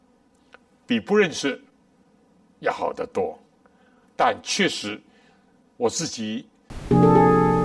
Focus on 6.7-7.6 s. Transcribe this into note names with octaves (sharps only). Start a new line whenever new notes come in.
C3 F3 A#3 D4 G#4
A4
G#4